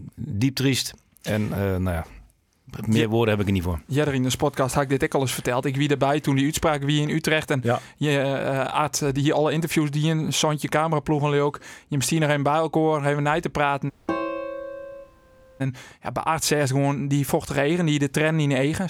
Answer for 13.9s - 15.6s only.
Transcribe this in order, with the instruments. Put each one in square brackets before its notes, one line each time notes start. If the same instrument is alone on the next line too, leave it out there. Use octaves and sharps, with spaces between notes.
[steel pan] E4 [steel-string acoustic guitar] C5 [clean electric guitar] C#5